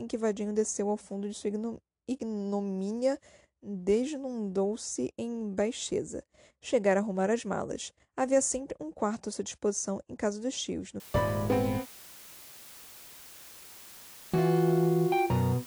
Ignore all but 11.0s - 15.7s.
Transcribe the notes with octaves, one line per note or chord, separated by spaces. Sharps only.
D#1 G#2 G#3 D5 B5
B3 C4
E3 F4 F#4
G5
F#2 B2 A#5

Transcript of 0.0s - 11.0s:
em que Vadinho desceu ao fundo de sua ignomínia desnudou-se em baixeza. Chegara a arrumar as malas. Havia sempre um quarto à sua disposição em casa dos tios, no